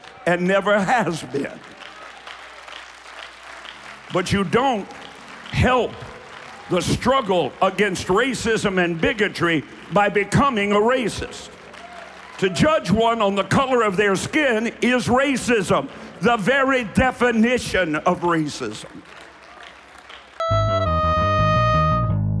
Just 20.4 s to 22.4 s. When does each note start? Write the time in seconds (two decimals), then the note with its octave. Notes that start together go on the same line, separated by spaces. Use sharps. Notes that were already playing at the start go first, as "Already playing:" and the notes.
Already playing: E5
20.50 G#1 G#2
20.68 G2
20.80 E5
20.86 E2 D#5
21.03 E2
21.17 E2
21.21 G2
21.39 G#1 G#2
21.56 A#1 A#2
21.74 D#2 D#3
21.91 A#1 A#2
22.03 A#2
22.08 G#1 G#2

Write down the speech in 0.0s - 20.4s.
and never has been. But you don't help the struggle against racism and bigotry by becoming a racist. To judge one on the color of their skin is racism, the very definition of racism.